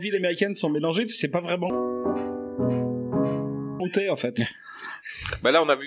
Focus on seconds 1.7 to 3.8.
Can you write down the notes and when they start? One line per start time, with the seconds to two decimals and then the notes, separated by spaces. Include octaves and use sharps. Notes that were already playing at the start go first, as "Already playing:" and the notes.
Already playing: B3 D4 F#4 B4 D#5
2.04 B3 D4 G4
2.58 B2 G#3 B3
3.12 C#3 E3 G#3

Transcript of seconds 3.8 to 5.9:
où t'es en fait. Bah là, on a vu